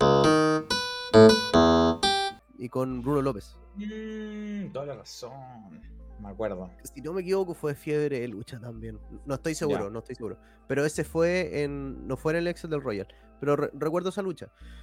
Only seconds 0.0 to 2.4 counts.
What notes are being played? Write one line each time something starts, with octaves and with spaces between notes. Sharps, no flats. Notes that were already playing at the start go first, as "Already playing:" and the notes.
C#2
D#3
B4
A2
B4
E2
G4